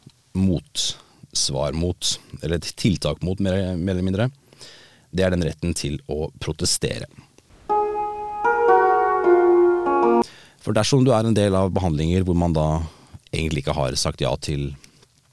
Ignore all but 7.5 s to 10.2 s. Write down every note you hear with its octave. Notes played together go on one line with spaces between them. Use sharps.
G#4
A#4
F#4
F4
C#4
A#3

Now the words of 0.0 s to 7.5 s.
motsvar mot, eller et tiltak mot, mer, eller mindre. Det er den retten til å protestere.